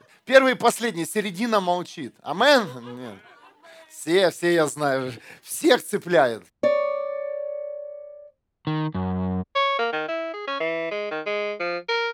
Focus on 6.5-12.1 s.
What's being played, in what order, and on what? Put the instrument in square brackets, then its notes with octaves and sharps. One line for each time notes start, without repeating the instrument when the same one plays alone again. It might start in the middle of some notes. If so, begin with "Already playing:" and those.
[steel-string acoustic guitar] C#5 D5
[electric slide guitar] D#3
F#2
[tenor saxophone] C#5
A#3
D#3
E4
G#4
C#4
E3
G#3
D#3
G#3
F3
A#4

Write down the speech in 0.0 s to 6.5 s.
первый и последний, середина молчит. Амен? Нет. Все, все я знаю. Всех цепляет.